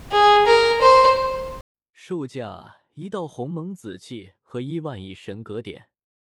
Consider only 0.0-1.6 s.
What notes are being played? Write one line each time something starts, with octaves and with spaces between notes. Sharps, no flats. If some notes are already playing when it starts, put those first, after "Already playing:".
G#4
A#4
C5